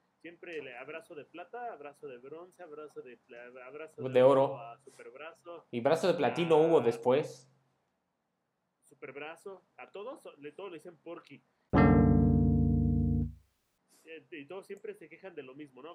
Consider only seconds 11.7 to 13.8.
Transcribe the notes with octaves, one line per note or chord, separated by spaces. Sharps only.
C2 F#2 D3 A#3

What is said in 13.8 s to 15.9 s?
Eh, y todos siempre se quejan de lo mismo, ¿no?